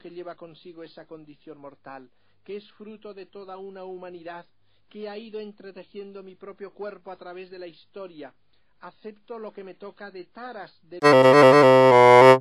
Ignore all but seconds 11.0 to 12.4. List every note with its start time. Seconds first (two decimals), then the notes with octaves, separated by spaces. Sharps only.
11.04 D3
11.13 C3
11.23 C3
11.33 D3
11.43 C3
11.53 D3
11.62 C3
11.92 B2
12.22 C3